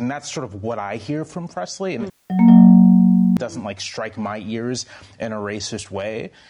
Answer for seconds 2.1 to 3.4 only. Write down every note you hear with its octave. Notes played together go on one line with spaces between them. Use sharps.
F#3
A#3
F#3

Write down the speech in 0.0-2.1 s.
And that's sort of what I hear from Pressley. And mm-hmm.